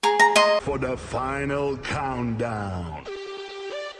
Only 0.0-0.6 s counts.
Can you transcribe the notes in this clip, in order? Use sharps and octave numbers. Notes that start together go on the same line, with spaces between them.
G#4 A#5
A#5
D#5 C6